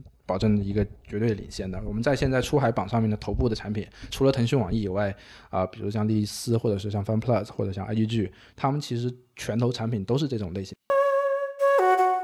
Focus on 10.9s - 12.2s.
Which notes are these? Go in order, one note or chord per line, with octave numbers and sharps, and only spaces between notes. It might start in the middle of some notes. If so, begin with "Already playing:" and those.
Already playing: C#5
C#5
F#4
F#4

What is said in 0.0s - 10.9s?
保证一个绝对领先的。我们在现在出海榜上面的头部的产品，除了腾讯、网易以外，啊，比如像莉莉丝，或者是像 FunPlus，或者像 IGG，他们其实拳头产品都是这种类型。